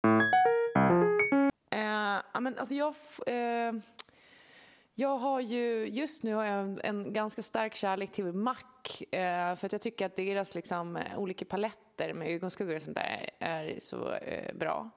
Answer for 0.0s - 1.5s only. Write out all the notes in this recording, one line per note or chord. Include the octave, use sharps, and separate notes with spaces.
A2
G#6
F#5
A#4
C2
F3
G#4
C#7
C#4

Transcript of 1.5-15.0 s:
Eh, ja, men alltså jag, f- eh, jag har ju, just nu har jag en, en ganska stark kärlek till MAC. Eh, för att jag tycker att deras liksom, eh, olika paletter med ögonskuggor och sånt där är så eh, bra.